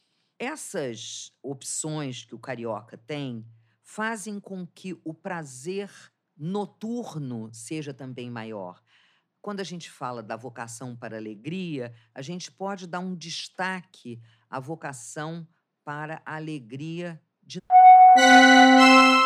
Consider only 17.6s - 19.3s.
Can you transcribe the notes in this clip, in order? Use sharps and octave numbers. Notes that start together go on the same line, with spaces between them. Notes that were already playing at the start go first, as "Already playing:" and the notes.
F#5
C4 F#5 F#6 B6
C6 E6 E7